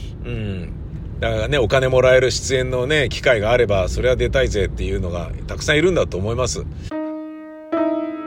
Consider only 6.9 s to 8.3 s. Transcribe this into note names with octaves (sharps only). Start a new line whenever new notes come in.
D#4
E4
D#4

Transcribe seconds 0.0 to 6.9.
うん。だからね、お金もらえる出演のね、機会があれば、それは出たいぜっていうのがたくさんいるんだと思います。